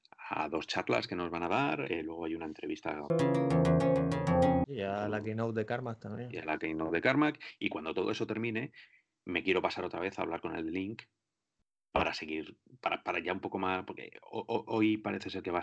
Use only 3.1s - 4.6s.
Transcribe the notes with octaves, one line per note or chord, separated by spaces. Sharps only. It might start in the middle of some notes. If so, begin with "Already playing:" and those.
Already playing: E3 F4
C#3
A#3
E2
E2
E2 C#4
E2
C#3
F2
C#3 C#4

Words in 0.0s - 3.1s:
a, dos charlas que nos van a dar. Eh, luego hay una entrevista.